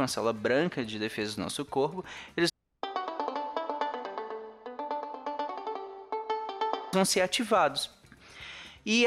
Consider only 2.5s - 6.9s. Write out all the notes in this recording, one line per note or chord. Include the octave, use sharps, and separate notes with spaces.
G4
F#4
E4
D4
C4
D4
E4
D4
D4
B3
G3
A3
A3
B3
D4
D4
D4
C4
D4
D4
F#4
G4
A4
G4
A4
A4
G4
A4
G4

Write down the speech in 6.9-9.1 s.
vão ser ativados. E